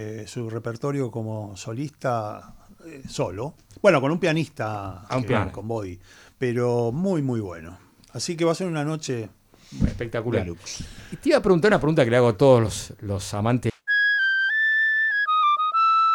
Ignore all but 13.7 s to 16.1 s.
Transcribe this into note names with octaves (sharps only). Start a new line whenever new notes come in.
G#6
G6
A6
G#6
D#6
D6
D#6
E6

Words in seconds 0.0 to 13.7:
eh, su repertorio como solista eh, solo. Bueno, con un pianista Ah, un piano. con body, pero muy muy bueno. Así que va a ser una noche Espectacular. deluxe. Y te iba a preguntar una pregunta que le hago a todos los, los amantes